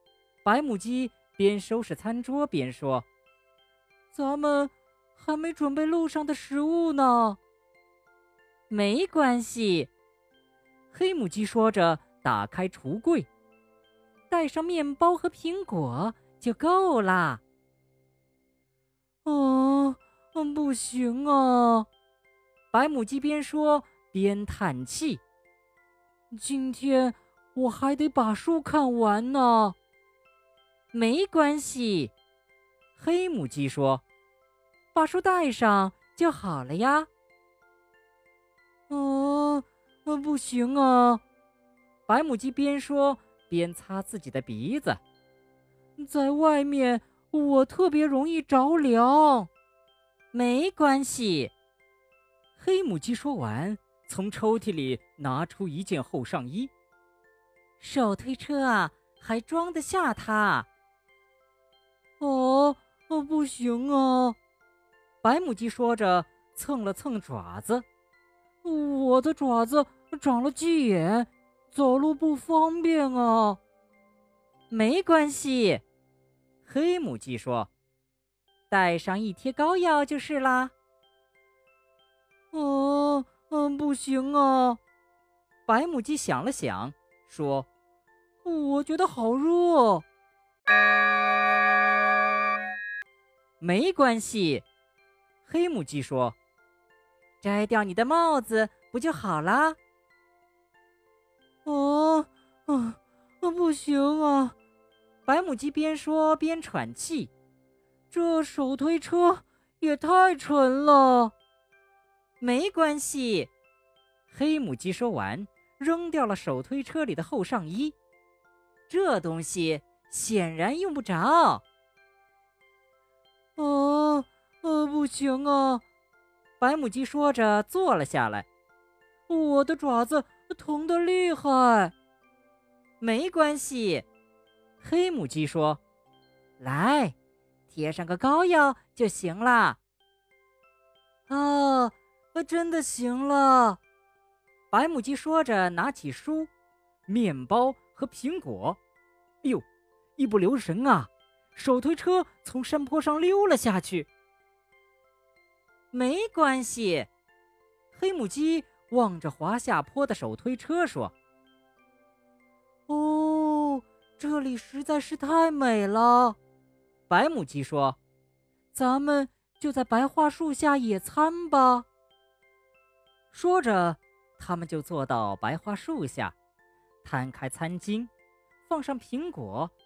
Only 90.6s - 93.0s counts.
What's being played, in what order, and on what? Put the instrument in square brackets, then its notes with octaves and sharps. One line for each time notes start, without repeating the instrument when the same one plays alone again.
[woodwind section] G#3 C#5 F#5 [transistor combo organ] D6 [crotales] G#6 A#6 D#7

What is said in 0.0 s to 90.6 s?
白母鸡边收拾餐桌边说：“咱们还没准备路上的食物呢。”没关系，黑母鸡说着，打开橱柜。带上面包和苹果就够啦。哦，不行啊！白母鸡边说边叹气。今天我还得把书看完呢。没关系，黑母鸡说：“把书带上就好了呀。”哦，嗯，不行啊！白母鸡边说。边擦自己的鼻子，在外面我特别容易着凉。没关系，黑母鸡说完，从抽屉里拿出一件厚上衣。手推车啊，还装得下它。哦，哦不行啊！白母鸡说着，蹭了蹭爪子。我的爪子长了鸡眼。走路不方便啊，没关系，黑母鸡说：“带上一贴膏药就是啦。”哦，嗯，不行啊，白母鸡想了想说：“我觉得好热。”